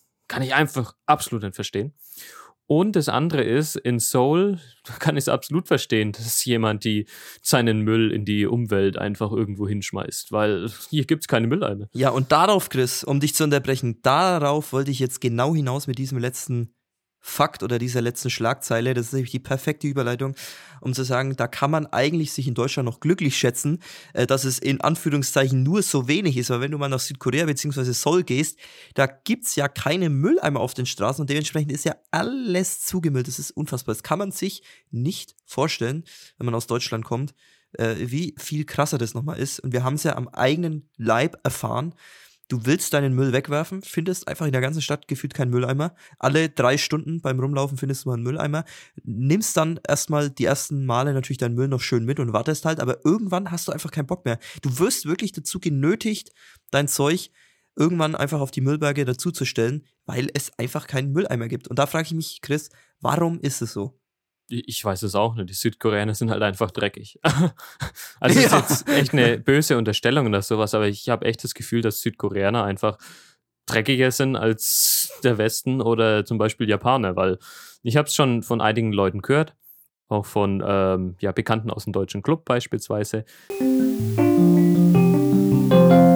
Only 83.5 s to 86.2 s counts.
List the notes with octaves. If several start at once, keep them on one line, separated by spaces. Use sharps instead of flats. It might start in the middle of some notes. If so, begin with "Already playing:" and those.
Already playing: G4
C4
A3
A2
D4 F4
F3
D4
F3
C3 G4
D4
G3
C3
F3 G4 C5
C4 C5 F5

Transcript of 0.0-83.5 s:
kann ich einfach absolut nicht verstehen. Und das andere ist, in Seoul kann ich es absolut verstehen, dass jemand die seinen Müll in die Umwelt einfach irgendwo hinschmeißt, weil hier gibt es keine Mülleimer. Ja, und darauf, Chris, um dich zu unterbrechen, darauf wollte ich jetzt genau hinaus mit diesem letzten Fakt oder dieser letzten Schlagzeile. Das ist nämlich die perfekte Überleitung, um zu sagen, da kann man eigentlich sich in Deutschland noch glücklich schätzen, äh, dass es in Anführungszeichen nur so wenig ist. Weil wenn du mal nach Südkorea bzw. Seoul gehst, da gibt's ja keine Mülleimer auf den Straßen und dementsprechend ist ja alles zugemüllt. Das ist unfassbar. Das kann man sich nicht vorstellen, wenn man aus Deutschland kommt, äh, wie viel krasser das nochmal ist. Und wir haben es ja am eigenen Leib erfahren. Du willst deinen Müll wegwerfen, findest einfach in der ganzen Stadt gefühlt keinen Mülleimer. Alle drei Stunden beim Rumlaufen findest du mal einen Mülleimer. Nimmst dann erstmal die ersten Male natürlich deinen Müll noch schön mit und wartest halt, aber irgendwann hast du einfach keinen Bock mehr. Du wirst wirklich dazu genötigt, dein Zeug irgendwann einfach auf die Müllberge dazuzustellen, weil es einfach keinen Mülleimer gibt. Und da frage ich mich, Chris, warum ist es so? Ich weiß es auch nicht. Die Südkoreaner sind halt einfach dreckig. also Ja. ist jetzt echt eine böse Unterstellung oder sowas, aber ich habe echt das Gefühl, dass Südkoreaner einfach dreckiger sind als der Westen oder zum Beispiel Japaner, weil ich habe es schon von einigen Leuten gehört, auch von ähm, ja, Bekannten aus dem deutschen Club beispielsweise.